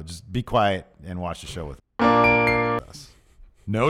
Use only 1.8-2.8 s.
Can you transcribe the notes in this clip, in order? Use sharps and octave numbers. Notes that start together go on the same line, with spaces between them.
A#2 A#3 D4
D7
C7